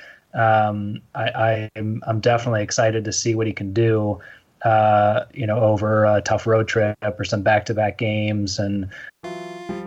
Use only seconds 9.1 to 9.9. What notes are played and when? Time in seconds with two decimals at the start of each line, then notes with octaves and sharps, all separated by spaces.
9.23 E3 F#3 F4
9.69 F3 G3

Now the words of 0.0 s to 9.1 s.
um, I, I am I'm definitely excited to see what he can do. Uh, you know, over a tough road trip or some back-to-back games, and